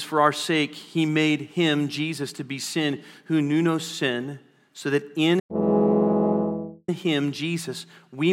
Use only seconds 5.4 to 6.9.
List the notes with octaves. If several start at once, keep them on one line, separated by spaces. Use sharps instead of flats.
F2 E3 F#3 G#3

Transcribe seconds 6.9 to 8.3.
him, Jesus, we